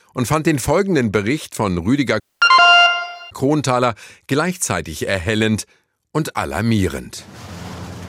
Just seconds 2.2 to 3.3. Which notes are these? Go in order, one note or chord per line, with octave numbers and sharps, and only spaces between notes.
F6
C6
F5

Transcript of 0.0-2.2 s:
und fand den folgenden Bericht von Rüdiger